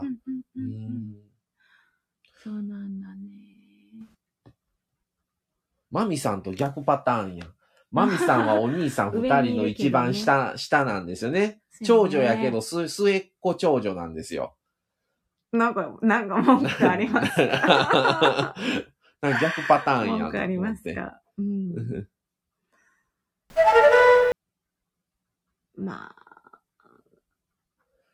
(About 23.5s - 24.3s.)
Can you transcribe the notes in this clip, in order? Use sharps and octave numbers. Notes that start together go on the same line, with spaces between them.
E5
A5
A#4
D5
B4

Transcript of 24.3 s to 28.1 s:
まあ、